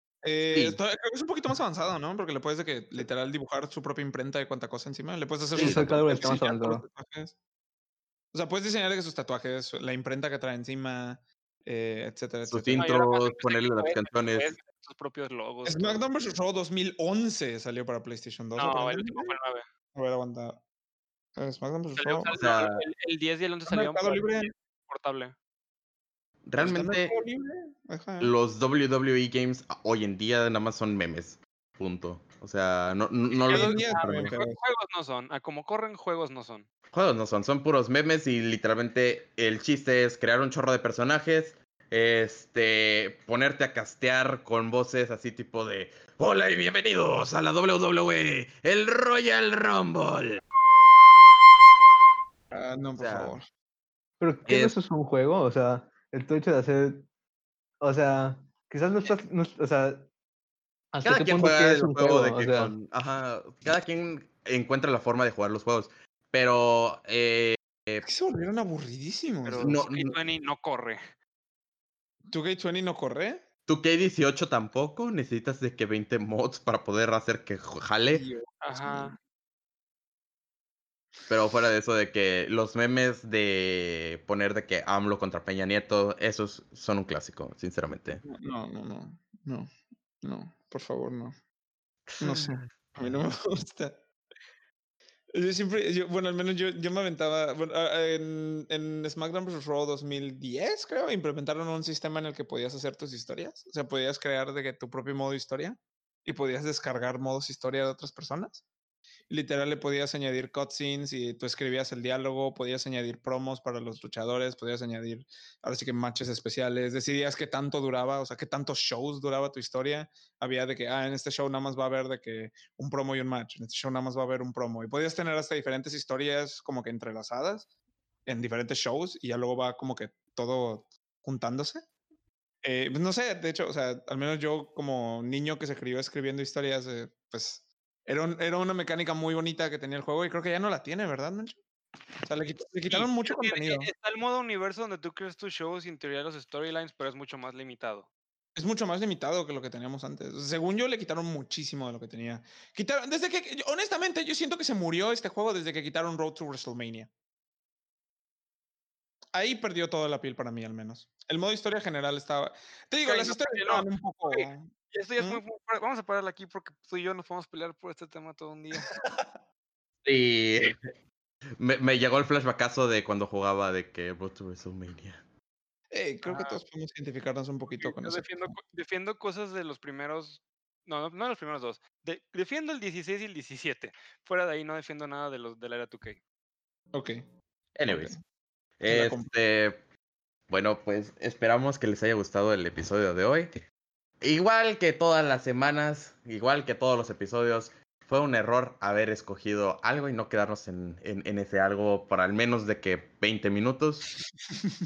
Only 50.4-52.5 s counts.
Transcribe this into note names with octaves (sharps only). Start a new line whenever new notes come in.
C6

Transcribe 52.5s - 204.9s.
Ah, no, por O sea, favor. Pero ¿qué Es- eso es un juego? O sea, el hecho de hacer. O sea, quizás no estás. no- o sea, ¿hasta Cada qué quien punto juega el es un juego, juego? de O que sea, con- ajá, cada quien encuentra la forma de jugar los juegos, pero eh, Es que se volvieron aburridísimos. Pero No, no, no corre. ¿2K20 no corre? tu K18 tampoco, necesitas de que 20 mods para poder hacer que jale. Dios Ajá. Pero fuera de eso de que los memes de poner de que AMLO contra Peña Nieto, esos son un clásico, sinceramente. No, no, no, no, no, por favor, no. No sé, a mí no me gusta. Yo siempre, bueno, al menos yo, yo me aventaba, bueno, en, en SmackDown vs. Raw 2010, creo, implementaron un sistema en el que podías hacer tus historias. O sea, podías crear de que tu propio modo historia y podías descargar modos historia de otras personas. Literal le podías añadir cutscenes y tú escribías el diálogo, podías añadir promos para los luchadores, podías añadir, ahora sí que matches especiales, decidías qué tanto duraba, o sea, qué tantos shows duraba tu historia. Había de que, ah, en este show nada más va a haber de que un promo y un match, en este show nada más va a haber un promo. Y podías tener hasta diferentes historias como que entrelazadas en diferentes shows y ya luego va como que todo juntándose. Eh, pues no sé, de hecho, o sea, al menos yo como niño que se crió escribiendo historias, pues era, un- era una mecánica muy bonita que tenía el juego y creo que ya no la tiene, ¿verdad, Mencho? O sea, le, quit- le quitaron Sí, mucho contenido. Está el modo universo donde tú creas tus shows y en teoría los storylines, pero es mucho más limitado. Es mucho más limitado que lo que teníamos antes. Según yo, le quitaron muchísimo de lo que tenía. Quitaron, desde que, honestamente, yo siento que se murió este juego desde que quitaron Road to WrestleMania. Ahí perdió toda la piel para mí, al menos. El modo historia general estaba. Te digo, las no, historias no, estaban un poco. Esto ya es muy, muy fuerte. Vamos a pararla aquí porque tú y yo nos podemos pelear por este tema todo un día. Y me, me llegó el flashbackazo de cuando jugaba de que Road to WrestleMania. Eh, creo que Ah. todos podemos identificarnos un poquito con Yo eso. defiendo, defiendo cosas de los primeros. No, no, no de los primeros dos. De- defiendo el 16 y el 17. Fuera de ahí no defiendo nada de los de la era 2K. Ok. Anyways. Este, bueno, pues esperamos que les haya gustado el episodio de hoy. Igual que todas las semanas, igual que todos los episodios, fue un error haber escogido algo y no quedarnos en, en- en ese algo por al menos de que 20 minutos.